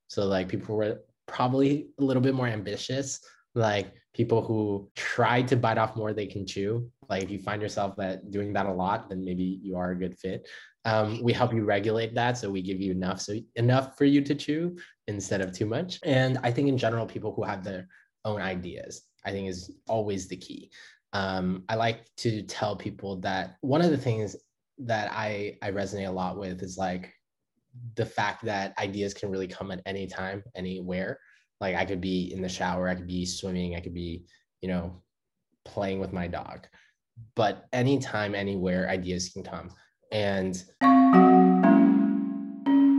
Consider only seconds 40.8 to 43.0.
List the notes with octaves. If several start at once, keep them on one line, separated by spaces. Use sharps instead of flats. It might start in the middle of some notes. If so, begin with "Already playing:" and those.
C4 F5 C#6
F#3 C4 F#4 F#5
G#3 A#3 C#4 E4
C#4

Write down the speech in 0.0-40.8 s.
So like people were probably a little bit more ambitious, like people who try to bite off more they can chew. Like if you find yourself that doing that a lot, then maybe you are a good fit. Um, we help you regulate that, so we give you enough, so enough for you to chew instead of too much. And I think in general, people who have their own ideas, I think is always the key. Um, I like to tell people that one of the things that I I resonate a lot with is like the fact that ideas can really come at any time, anywhere like I could be in the shower, I could be swimming, I could be, you know, playing with my dog. But anytime, anywhere, ideas can come. And